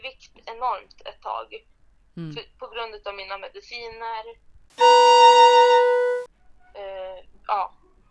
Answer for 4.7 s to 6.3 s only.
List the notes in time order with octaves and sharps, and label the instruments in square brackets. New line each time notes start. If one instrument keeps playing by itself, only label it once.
[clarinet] B4 [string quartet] A#5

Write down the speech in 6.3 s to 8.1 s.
Eh, ja,